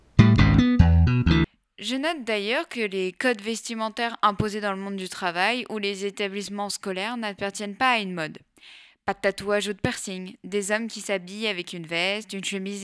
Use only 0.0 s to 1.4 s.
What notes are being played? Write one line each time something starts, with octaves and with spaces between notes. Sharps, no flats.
A2 G3
G#1 C#2 G#2 B2
B3
E2
B2
D2 E3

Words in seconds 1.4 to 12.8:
Je note d'ailleurs que les codes vestimentaires imposés dans le monde du travail ou les établissements scolaires n'appartiennent pas à une mode. Pas de tatouage ou de piercing, des hommes qui s'habillent avec une veste, une chemise